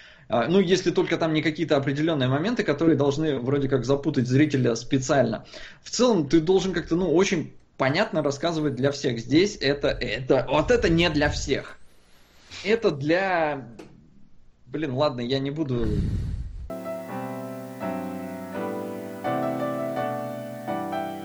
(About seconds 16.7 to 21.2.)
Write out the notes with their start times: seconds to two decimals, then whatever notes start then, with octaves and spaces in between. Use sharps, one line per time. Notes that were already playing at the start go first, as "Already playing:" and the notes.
Already playing: A2 F#3 C4 E5
16.85 E5
17.08 B2 G3 C4
17.80 G2 F#3 C4 E5
18.53 A2 G3 B3 D4
19.24 C3 E3 A3 C4 D5 F#5
19.42 E5
19.60 D5
19.78 E5
19.96 B2 A3 D4 D5 F#5
20.68 G2 E3 G3 D5 F#5
20.92 E5 G5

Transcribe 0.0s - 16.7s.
Э, ну, если только там не какие-то определенные моменты, которые должны вроде как запутать зрителя специально. В целом, ты должен как-то, ну, очень понятно рассказывать для всех. Здесь это, это, вот это не для всех. Это для... Блин, ладно, я не буду